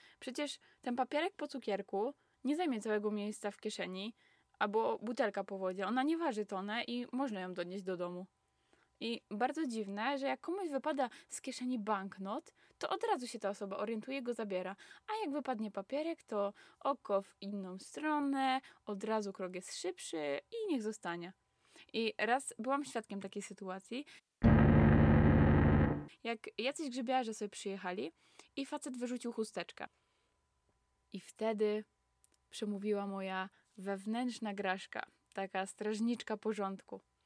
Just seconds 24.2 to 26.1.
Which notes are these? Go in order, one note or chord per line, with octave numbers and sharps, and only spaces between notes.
F#1 D2 A#2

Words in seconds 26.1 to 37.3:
jak jacyś grzybiarze sobie przyjechali i facet wyrzucił chusteczkę. I wtedy przemówiła moja wewnętrzna graszka, taka strażniczka porządku.